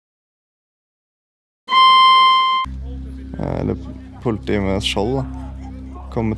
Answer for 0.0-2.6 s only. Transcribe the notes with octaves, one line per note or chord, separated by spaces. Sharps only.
C6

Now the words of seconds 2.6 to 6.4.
eh, Eller politiet med skjold kommer